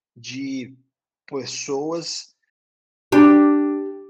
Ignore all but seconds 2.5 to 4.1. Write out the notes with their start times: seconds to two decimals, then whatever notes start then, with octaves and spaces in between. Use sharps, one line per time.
3.12 D4 G4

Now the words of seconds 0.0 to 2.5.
de pessoas